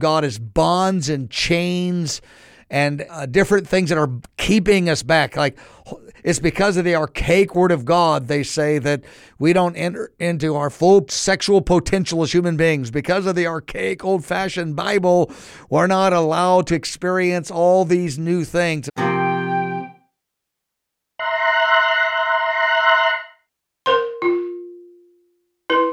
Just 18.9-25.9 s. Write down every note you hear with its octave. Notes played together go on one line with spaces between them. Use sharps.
C3 F3 A#3 G5
E5 A#5 C6 F#6
A#4 C5 C6
F4
E4 B4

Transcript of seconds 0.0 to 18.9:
God as bonds and chains and uh, different things that are keeping us back. Like it's because of the archaic word of God, they say that we don't enter into our full sexual potential as human beings. Because of the archaic, old fashioned Bible, we're not allowed to experience all these new things,